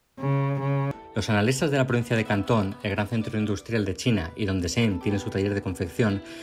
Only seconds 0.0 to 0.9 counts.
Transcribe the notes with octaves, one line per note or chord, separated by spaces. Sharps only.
C#3
C#3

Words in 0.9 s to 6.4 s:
Los analistas de la provincia de Cantón, el gran centro industrial de China y donde Sen tiene su taller de confección,